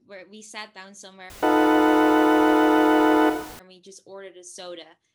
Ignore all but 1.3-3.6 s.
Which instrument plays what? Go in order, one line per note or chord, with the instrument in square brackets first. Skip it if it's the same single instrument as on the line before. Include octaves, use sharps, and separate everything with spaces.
[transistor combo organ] D#4 F4 A4 B4 F#5